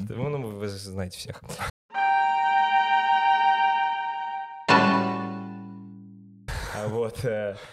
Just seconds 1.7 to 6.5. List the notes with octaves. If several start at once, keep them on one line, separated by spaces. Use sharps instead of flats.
G5 A#5
A2 G3 C#4 F#4 B4 A5